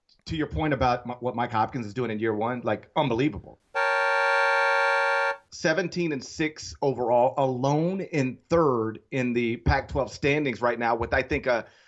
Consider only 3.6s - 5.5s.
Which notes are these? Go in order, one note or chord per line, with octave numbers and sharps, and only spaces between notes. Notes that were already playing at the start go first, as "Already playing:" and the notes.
A#4 C#5 G5 A5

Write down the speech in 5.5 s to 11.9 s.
17 and 6 overall, alone in third in the Pac 12 standings right now, with I think a,